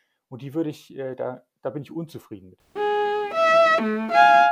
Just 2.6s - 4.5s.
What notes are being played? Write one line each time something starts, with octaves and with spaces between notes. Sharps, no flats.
G#4
E5
A3
F5 G#5